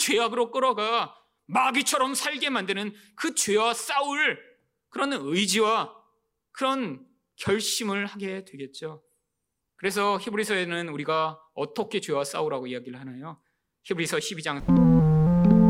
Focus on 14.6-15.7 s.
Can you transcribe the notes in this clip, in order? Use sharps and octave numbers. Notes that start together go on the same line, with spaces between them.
F3 C4
B3
E3
D#3
F3
G#3
A3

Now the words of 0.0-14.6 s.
죄악으로 끌어가 마귀처럼 살게 만드는 그 죄와 싸울 그런 의지와 그런 결심을 하게 되겠죠. 그래서 히브리서에는 우리가 어떻게 죄와 싸우라고 이야기를 하나요? 히브리서 12장